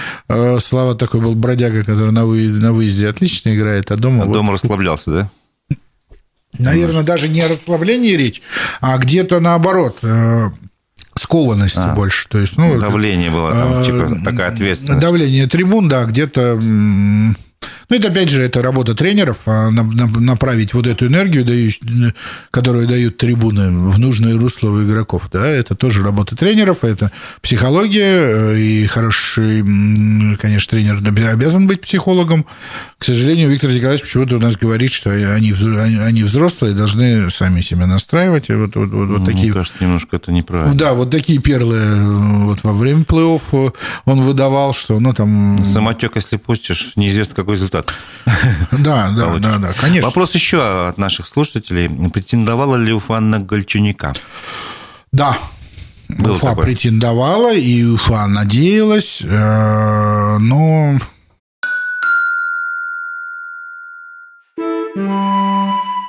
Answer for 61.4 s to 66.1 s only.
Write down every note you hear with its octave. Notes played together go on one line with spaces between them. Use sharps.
F#6
F6
E4 A4
G3 G4
B5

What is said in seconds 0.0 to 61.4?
э, Слава такой был бродяга, который на выезде, на выезде отлично играет, а дома... А вот... дома расслаблялся, да? Наверное, даже не о расслаблении речь, а где-то наоборот э, скованности а, больше. То есть, ну, давление было там, э, типа такая ответственность. Давление трибун, да, где-то ну, это, опять же, это работа тренеров, а направить вот эту энергию, которую дают трибуны, в нужное русло у игроков. Да? Это тоже работа тренеров, это психология, э, и хороший, конечно, тренер обязан быть психологом. К сожалению, Виктор Николаевич почему-то у нас говорит, что они, они взрослые, должны сами себя настраивать. Вот, вот, вот, вот такие... Мне кажется, немножко это неправильно. Да, вот такие перлы э, вот во время плей-офф он выдавал, что ну там... Самотек, если пустишь, неизвестно, какой результат. Да, да, да, да, конечно. Вопрос еще от наших слушателей. Претендовала ли Уфа на Гольчуника? Да, Уфа претендовала, и Уфа надеялась, э, но